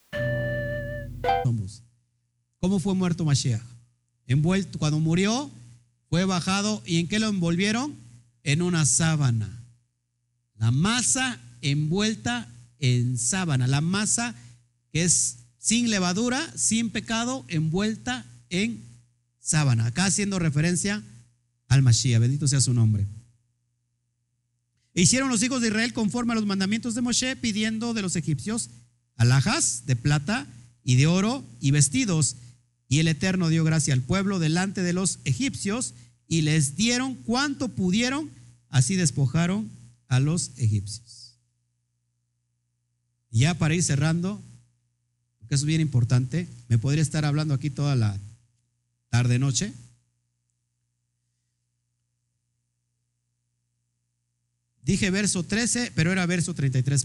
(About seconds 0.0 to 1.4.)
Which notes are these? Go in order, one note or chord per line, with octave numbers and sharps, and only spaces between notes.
F#1 B2 D5
B4 F5 G5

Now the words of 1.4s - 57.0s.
hombros. ¿Cómo fue muerto Mashiach? Envuelto, cuando murió, fue bajado y en qué lo envolvieron? En una sábana. La masa envuelta en sábana. La masa que es sin levadura, sin pecado, envuelta en sábana. Acá haciendo referencia al Mashiach. Bendito sea su nombre. E hicieron los hijos de Israel conforme a los mandamientos de Moshe, pidiendo de los egipcios alhajas de plata y de oro y vestidos. Y el Eterno dio gracia al pueblo delante de los egipcios y les dieron cuanto pudieron, así despojaron a los egipcios. ya para ir cerrando, porque eso es bien importante, me podría estar hablando aquí toda la tarde Dije verso 13, pero era verso 33.